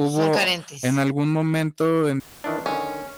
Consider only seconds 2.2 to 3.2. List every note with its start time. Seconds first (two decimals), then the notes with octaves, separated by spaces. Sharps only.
2.44 D#3 E3 D4
2.66 D3 D#3 C#4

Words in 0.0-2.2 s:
hubo en algún momento en